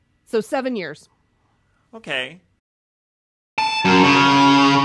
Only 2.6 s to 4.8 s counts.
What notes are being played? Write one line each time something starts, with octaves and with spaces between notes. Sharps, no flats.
A5
F#2
C#3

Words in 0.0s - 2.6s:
So seven years. Okay.